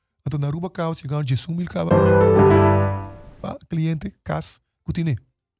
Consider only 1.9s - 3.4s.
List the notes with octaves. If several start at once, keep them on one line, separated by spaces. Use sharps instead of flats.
G2 E3 G3 C5
B4
A4
G2 D3 G3 G4
E4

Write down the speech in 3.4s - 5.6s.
cliente, cas, cutine.